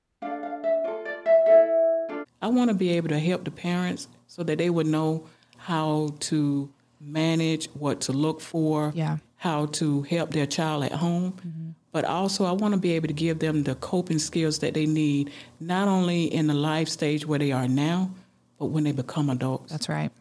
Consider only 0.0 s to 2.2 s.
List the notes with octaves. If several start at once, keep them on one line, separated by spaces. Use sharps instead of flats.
D4 A4 F5
F5
E5
F4 A4 D5
D5
E5
E4 A4 E5
D4 F4 A4